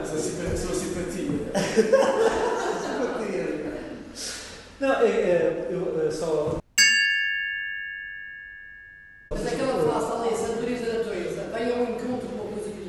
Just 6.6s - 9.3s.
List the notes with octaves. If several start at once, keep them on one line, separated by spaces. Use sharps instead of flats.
G#6 A6 C#7 F7